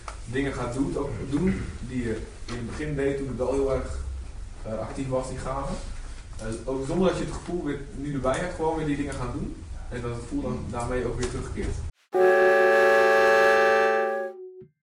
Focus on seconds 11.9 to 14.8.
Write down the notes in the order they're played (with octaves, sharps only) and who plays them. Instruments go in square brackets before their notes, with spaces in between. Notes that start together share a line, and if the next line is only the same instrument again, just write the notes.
[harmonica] A3 [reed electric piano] F#4 [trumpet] G4 [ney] C#5